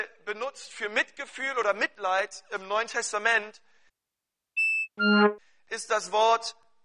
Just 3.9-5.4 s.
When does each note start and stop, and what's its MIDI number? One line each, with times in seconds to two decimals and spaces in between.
4.57 4.83 100
4.99 5.25 56
4.99 5.22 89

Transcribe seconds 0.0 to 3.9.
benutzt für Mitgefühl oder Mitleid im Neuen Testament,